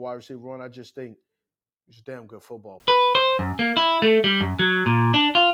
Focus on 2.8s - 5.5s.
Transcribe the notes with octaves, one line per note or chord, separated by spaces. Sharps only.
B4
C5
F#2
A#3
E4
A3
G3
F#2
F#3
A#2
D4
F4